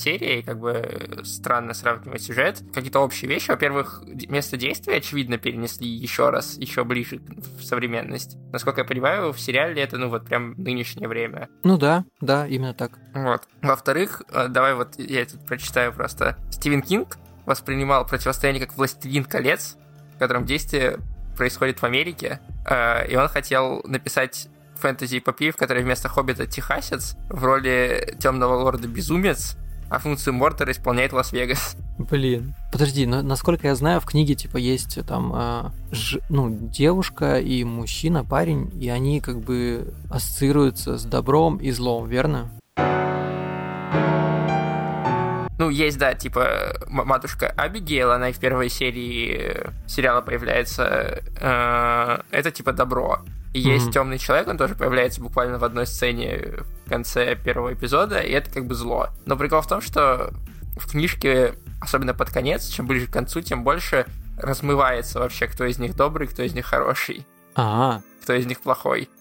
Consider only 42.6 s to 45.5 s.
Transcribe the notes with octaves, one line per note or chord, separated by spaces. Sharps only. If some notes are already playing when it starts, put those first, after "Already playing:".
F#2 D3 F#3 B3 D4 F#5
D#2 D#3 F#3 A3
G5
E2 B2 F#3 A5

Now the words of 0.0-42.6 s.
серия, и как бы странно сравнивать сюжет. Какие-то общие вещи. Во-первых, место действия, очевидно, перенесли еще раз, еще ближе в современность. Насколько я понимаю, в сериале это, ну, вот прям нынешнее время. Ну да, да, именно так. Вот. Во-вторых, э, давай вот я тут прочитаю просто. Стивен Кинг воспринимал противостояние как «Властелин колец», в котором действие происходит в Америке, э, и он хотел написать фэнтези-эпопею, в которой вместо Хоббита Техасец в роли темного лорда Безумец, а функцию Мортера исполняет Лас-Вегас. Блин. Подожди, но насколько я знаю, в книге типа есть там э, ж- ну, девушка и мужчина, парень, и они как бы ассоциируются с добром и злом, верно?